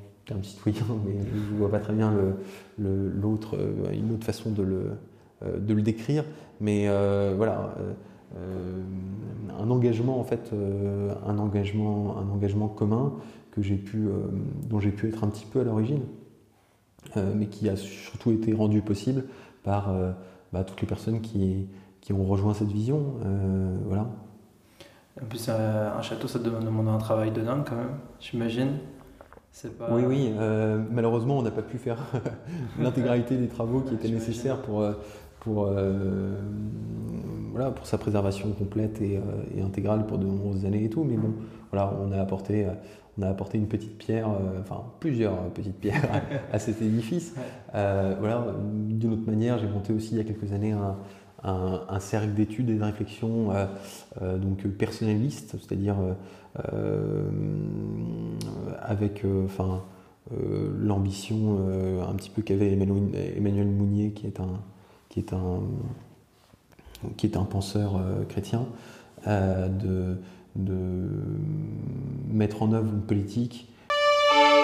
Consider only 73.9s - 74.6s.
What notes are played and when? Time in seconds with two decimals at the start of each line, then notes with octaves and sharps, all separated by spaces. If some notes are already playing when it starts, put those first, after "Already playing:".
Already playing: D5
74.30 D4 A4